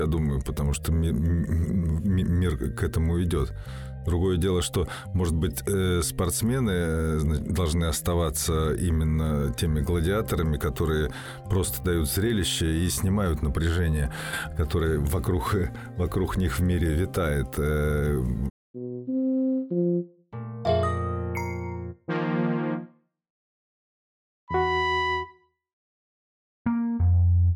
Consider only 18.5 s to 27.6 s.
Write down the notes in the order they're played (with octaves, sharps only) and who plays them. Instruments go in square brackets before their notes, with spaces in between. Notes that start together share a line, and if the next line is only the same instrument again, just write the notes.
[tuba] B2
C4
F3
[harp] A#2 A3
[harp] F2 A#2 [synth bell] G#4 E5 F5
[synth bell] D#6 [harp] A#6
[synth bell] A#5 C7 C#7
[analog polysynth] D#3 F3 A#3
[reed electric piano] E2 F#4 [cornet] B5
[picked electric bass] A#3
F2